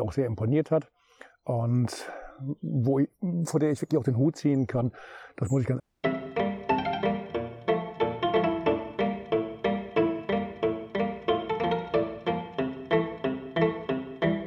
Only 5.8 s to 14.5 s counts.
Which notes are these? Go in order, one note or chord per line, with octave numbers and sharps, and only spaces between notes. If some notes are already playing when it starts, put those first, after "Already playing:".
C3 E5
G3 A#3
C3 A5
G5
F5
G5
G3 A#3
A#2
F3 A3
A#2 A4
F4
F3 A3
E4
A2 D4
G3 A#3
A2
G3 A#3
A2 E4
G3 A#3
A2
G3 A#3
A2 F4
A4
F3 A#3
A#4
A2 D5
F3 A#3
C3
E3 A3
C3
E3
A3
C3
E3 G3